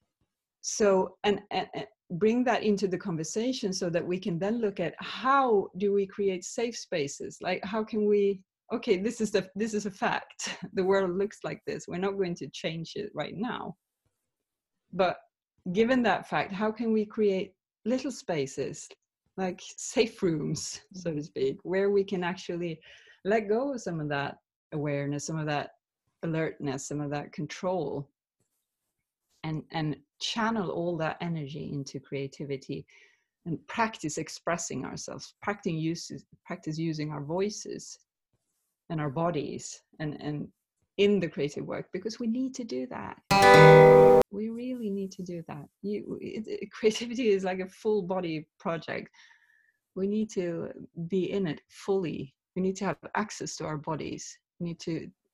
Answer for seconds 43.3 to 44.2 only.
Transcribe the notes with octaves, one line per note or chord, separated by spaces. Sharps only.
G3
B3
D#3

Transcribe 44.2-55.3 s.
We really need to do that. You it, creativity is like a full body project we need to be in it fully we need to have access to our bodies we need to